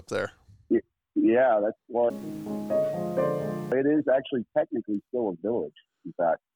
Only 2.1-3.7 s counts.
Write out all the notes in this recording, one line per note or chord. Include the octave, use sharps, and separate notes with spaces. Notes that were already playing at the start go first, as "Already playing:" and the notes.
Already playing: G#3 C#4
D#3
G#3 C#4
D3 C#5 D#5
F3 G#3
D3 C5 D5
F3 G#3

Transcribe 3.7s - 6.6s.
It is actually technically still a village. In fact,